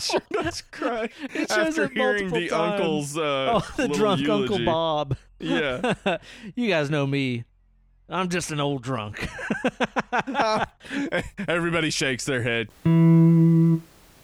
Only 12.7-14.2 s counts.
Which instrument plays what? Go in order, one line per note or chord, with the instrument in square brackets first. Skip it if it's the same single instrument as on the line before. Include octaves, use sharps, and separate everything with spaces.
[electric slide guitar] E3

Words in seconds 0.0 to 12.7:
It sure does cry It shows after it hearing multiple the times. uncle's uh, oh, the drunk eulogy. Uncle Bob. Yeah. you guys know me. I'm just an old drunk. Everybody shakes their head.